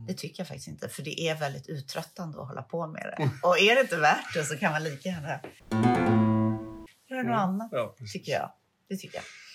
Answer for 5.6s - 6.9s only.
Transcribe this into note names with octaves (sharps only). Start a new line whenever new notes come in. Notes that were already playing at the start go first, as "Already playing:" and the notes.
A2
B2
F2
A2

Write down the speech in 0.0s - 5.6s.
Det tycker jag faktiskt inte, för det är väldigt uttröttande att hålla på med det. Och är det inte värt det så kan man lika gärna